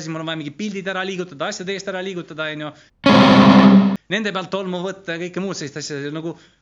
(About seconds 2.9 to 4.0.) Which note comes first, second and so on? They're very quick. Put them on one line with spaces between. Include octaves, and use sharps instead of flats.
C#4 G#3 C4 G3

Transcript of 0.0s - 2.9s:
siis mul on vaja mingid pildid ära liigutada, asjad eest ära liigutada, onju.